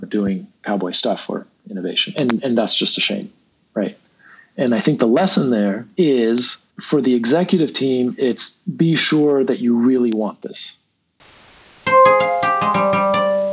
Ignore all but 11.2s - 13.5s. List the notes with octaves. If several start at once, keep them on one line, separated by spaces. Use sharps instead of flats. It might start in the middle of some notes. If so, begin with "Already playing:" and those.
C5
G#4
F5
G4
G#3
G3
G3
D5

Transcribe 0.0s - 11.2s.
doing cowboy stuff for innovation. And, and that's just a shame, right? And I think the lesson there is for the executive team, it's be sure that you really want this,